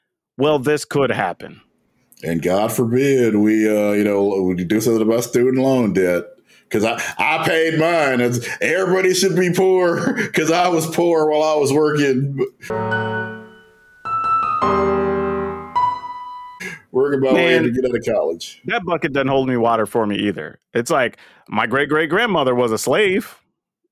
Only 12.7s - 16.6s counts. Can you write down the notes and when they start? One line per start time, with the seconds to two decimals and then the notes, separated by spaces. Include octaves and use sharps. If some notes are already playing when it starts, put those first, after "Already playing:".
Already playing: A2 F#3 A3
12.91 F#6
14.05 E6
14.24 E6
14.43 D#6
14.62 E2 D#3 G3 C6
15.76 B5